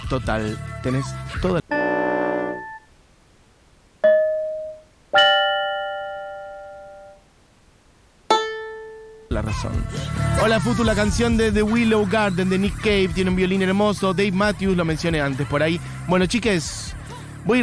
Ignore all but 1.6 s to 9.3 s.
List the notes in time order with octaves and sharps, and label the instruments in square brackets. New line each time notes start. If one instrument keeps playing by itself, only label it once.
[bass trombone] B1 [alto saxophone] D4 [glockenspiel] A5 A6
[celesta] D#5
D5 G5 F6 A6 A#6 F#7
[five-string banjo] A4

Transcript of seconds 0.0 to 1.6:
Total, tenés toda